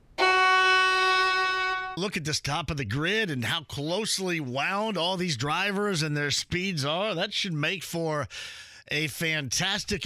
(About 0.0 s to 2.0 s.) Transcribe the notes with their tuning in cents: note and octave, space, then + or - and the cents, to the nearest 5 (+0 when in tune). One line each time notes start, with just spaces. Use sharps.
F#4 +15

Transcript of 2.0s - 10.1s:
look at this top of the grid and how closely wound all these drivers and their speeds are. That should make for a fantastic